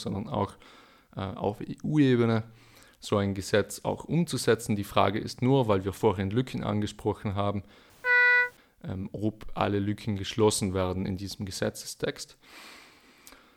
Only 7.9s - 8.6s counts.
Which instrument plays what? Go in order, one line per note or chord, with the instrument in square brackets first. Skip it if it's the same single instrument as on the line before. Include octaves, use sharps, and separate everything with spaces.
[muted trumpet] B4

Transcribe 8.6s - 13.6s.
ähm, ob alle Lücken geschlossen werden in diesem Gesetzestext.